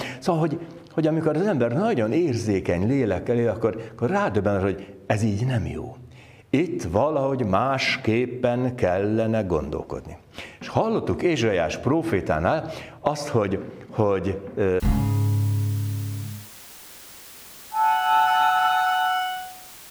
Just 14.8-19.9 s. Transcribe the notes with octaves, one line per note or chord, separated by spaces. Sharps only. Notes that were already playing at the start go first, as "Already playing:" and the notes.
G#2 C#3
F#5 G#5 A5 E6